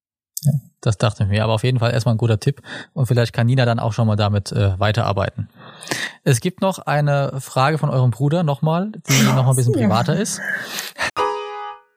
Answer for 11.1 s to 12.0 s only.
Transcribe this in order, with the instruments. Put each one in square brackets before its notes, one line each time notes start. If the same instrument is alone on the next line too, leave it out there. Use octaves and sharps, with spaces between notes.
[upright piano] G#4 B4 A#5 D6 D#6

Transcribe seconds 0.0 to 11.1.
Das dachte ich mir. Aber auf jeden Fall erstmal ein guter Tipp. Und vielleicht kann Nina dann auch schon mal damit äh, weiterarbeiten. Es gibt noch eine Frage von eurem Bruder nochmal, die noch mal ein bisschen privater ist.